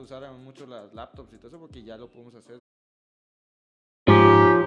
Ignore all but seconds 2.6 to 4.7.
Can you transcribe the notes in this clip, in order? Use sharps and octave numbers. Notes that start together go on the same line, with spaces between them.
G#2 F3 C#4 D#4 G4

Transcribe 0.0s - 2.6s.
usar mucho las laptops y todo eso porque ya lo podemos hacer